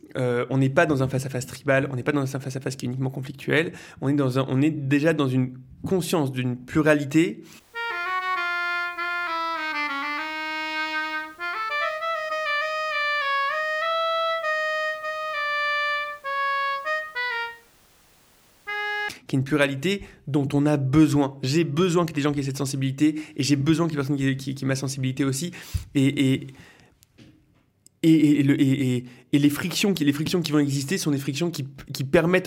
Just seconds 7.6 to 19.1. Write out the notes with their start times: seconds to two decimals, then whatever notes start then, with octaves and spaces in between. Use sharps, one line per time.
7.75 A#4
7.91 F4
8.06 F#4
8.21 F#4
8.36 F4
8.98 F4
9.28 E4
9.58 D#4
9.73 D4
9.88 C#4
10.03 D4
10.18 D#4
11.40 F4
11.54 A4
11.70 D5
11.81 E5
11.85 D#5
12.01 E5
12.16 D#5
12.31 D#5
12.46 D5
12.61 D#5
12.92 D5
13.21 C#5
13.52 D#5
13.82 E5
14.44 D#5
15.04 D#5
15.34 D5
16.25 C#5
16.85 D#5
17.16 B4
17.31 A#4
18.68 G#4